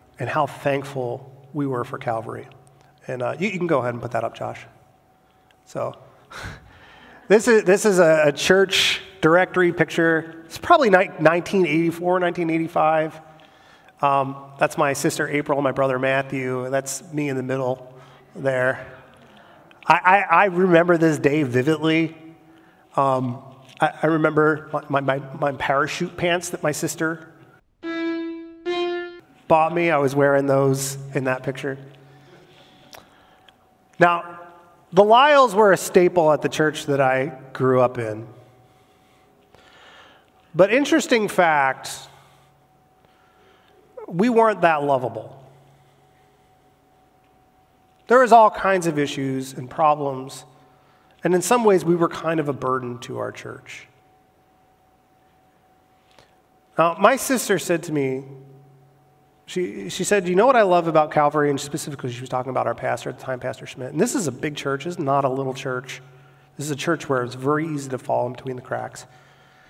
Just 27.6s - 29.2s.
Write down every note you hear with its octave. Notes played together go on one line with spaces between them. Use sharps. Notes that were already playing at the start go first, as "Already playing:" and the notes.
E4
F4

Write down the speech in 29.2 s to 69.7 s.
bought me. I was wearing those in that picture. Now, the Lyles were a staple at the church that I grew up in. But interesting fact, we weren't that lovable. There was all kinds of issues and problems, and in some ways we were kind of a burden to our church. Now, my sister said to me, she, she said, You know what I love about Calvary? And specifically, she was talking about our pastor at the time, Pastor Schmidt. And this is a big church, it's not a little church. This is a church where it's very easy to fall in between the cracks.